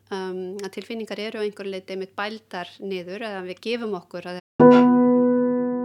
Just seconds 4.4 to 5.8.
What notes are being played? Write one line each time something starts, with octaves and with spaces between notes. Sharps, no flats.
B3 B4